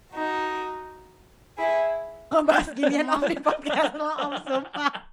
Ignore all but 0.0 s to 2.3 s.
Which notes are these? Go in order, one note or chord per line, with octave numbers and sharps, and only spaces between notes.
D#4 F#4
E4 G#4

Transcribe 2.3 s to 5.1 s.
ngebahas ginian om di podcast lo om sumpah.